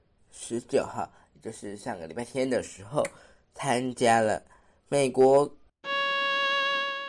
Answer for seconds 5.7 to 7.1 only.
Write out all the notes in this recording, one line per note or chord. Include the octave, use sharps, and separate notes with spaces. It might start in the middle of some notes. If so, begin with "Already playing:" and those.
C#5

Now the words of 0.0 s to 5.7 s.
十九号，就是上个礼拜天的时候，参加了美国